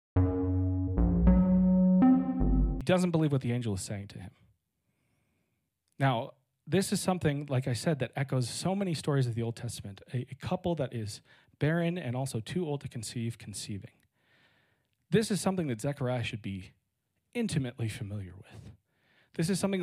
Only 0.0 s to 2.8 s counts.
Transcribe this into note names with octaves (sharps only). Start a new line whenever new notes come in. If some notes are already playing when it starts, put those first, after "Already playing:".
F#2
A#1
F#3
C4
G1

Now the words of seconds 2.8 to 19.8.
doesn't believe what the angel is saying to him. Now, this is something, like I said, that echoes so many stories of the Old Testament. A, a couple that is barren and also too old to conceive, conceiving. This is something that Zechariah should be intimately familiar with. This is something